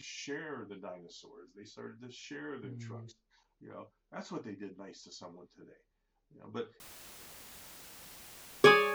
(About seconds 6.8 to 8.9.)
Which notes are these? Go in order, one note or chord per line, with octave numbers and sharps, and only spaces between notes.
G#4 C#5 D5 G#5 D#6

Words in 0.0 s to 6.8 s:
share the dinosaurs. They started to share their mm. trucks. You know, that's what they did nice to someone today. You know, but